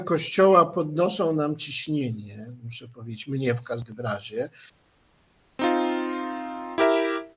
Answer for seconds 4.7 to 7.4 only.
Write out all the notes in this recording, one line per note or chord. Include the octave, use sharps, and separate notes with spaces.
C4 D#4 F4
E4 G4 A#4 E5